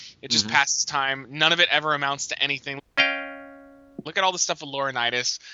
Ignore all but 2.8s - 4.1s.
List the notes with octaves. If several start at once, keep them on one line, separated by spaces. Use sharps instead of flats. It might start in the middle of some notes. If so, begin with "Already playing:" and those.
C#4 D#5 F5 G5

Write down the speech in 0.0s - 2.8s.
It just Mhm. passes time. None of it ever amounts to anything.